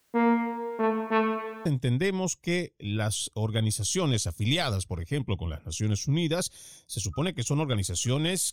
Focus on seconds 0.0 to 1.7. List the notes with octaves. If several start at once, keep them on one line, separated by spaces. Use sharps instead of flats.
A#3
A3
A3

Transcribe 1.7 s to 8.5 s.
entendemos que las organizaciones afiliadas, por ejemplo, con las Naciones Unidas, se supone que son organizaciones